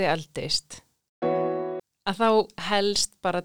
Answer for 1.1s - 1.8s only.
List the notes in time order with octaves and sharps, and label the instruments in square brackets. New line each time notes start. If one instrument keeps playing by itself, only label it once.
[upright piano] E3 B3 F#4 C#5